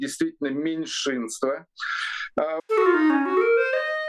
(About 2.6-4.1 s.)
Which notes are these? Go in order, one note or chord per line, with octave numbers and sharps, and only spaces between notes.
A4
F#4
F4
D#4
C#4
F#4
A4
A#4
C5
D#5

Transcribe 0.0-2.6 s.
действительно меньшинства. А,